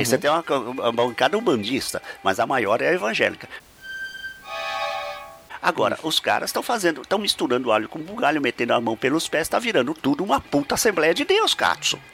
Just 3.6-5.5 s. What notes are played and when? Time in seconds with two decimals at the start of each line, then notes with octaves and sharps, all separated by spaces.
3.82 G6
4.47 D5 E5 G5 G#5 C#6 D#6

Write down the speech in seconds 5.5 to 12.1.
Agora, os caras estão fazendo, estão misturando alho com bugalho, metendo a mão pelos pés, tá virando tudo uma puta Assembleia de Deus, Katsu.